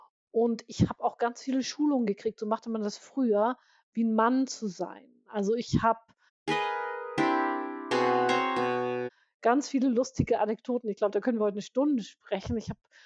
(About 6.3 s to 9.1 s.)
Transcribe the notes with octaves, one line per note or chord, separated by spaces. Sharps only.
G#4 A#4 B4 D#5
C4 D4 E4 G4
B2 C4 F#4 G#4
C4 C5 C#5 A#5
B2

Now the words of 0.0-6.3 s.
und ich habe auch ganz viele Schulungen gekriegt, so machte man das früher, wie ein Mann zu sein. Also ich habe